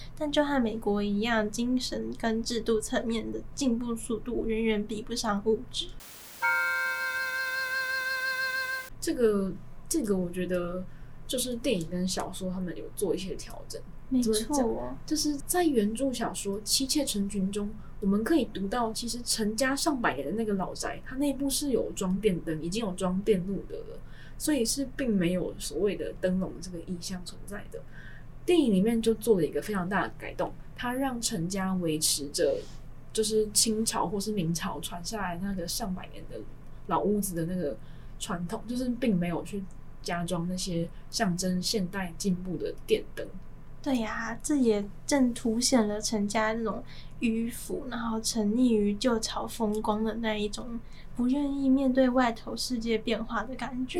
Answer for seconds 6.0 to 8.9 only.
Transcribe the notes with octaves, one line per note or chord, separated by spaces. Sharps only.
C5 A#5 F6 C#7